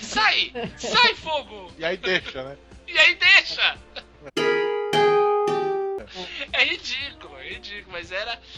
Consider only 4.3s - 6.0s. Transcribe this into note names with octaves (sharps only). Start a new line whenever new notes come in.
G#4 A#4 B5
G#4 G5
G4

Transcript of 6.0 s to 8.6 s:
É. É ridículo, é ridículo, mas era,